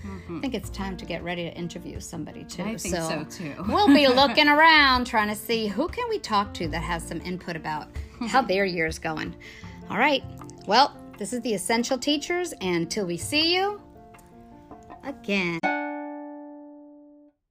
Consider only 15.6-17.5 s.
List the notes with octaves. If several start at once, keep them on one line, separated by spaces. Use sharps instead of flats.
D4 F#5 G#5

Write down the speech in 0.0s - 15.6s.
Mm-hmm. I think it's time to get ready to interview somebody too. I think so, too. we'll be looking around trying to see who can we talk to that has some input about how their year's going. All right. Well, this is the Essential Teachers and till we see you again.